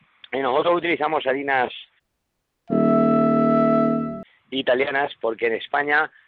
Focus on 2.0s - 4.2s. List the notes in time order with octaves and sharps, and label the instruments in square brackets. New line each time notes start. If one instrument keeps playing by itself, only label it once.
[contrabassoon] D#1 [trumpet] E5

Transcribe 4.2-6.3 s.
italianas porque en España,